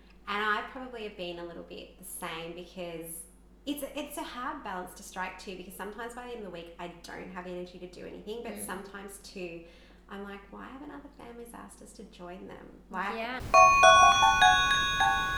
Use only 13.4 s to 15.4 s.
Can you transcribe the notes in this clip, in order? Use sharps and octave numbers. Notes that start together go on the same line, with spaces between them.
E5 F#5 C#6
E5 F#5 F#6
F#5
F5 G5
C#6
G5 A5
F#5 G#5 G#6
G#6
G5 A5 G#6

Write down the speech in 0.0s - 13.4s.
And I probably have been a little bit the same because it's a, it's a hard balance to strike too because sometimes by the end of the week I don't have energy to do anything, but Mm. sometimes too I'm like, why haven't other families asked us to join them? Like Yeah.